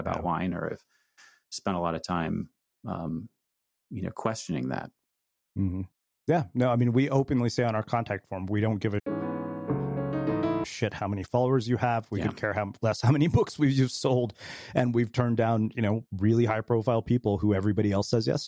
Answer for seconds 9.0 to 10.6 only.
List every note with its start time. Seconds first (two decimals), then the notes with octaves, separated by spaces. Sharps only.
9.06 G#2 E3 G#3 C#4
9.22 B3
9.68 C#2 C#3 F#3 A3
9.97 C#4
10.13 D#4
10.27 G#2 E3 A3 D#4
10.43 E4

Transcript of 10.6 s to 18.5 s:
shit how many followers you have. We yeah. could care how less how many books we've just sold, and we've turned down, you know, really high profile people who everybody else says yes